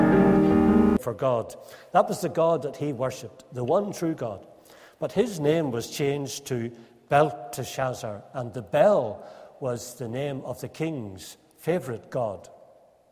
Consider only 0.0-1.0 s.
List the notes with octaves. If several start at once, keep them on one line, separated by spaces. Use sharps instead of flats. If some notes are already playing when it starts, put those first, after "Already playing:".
Already playing: F#1 F#2 D#3 D5
G3
D#3
D#2
G#3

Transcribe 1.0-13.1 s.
for God. That was the God that he worshipped, the one true God. But his name was changed to Belteshazzar, and the Bel was the name of the kings favorite God.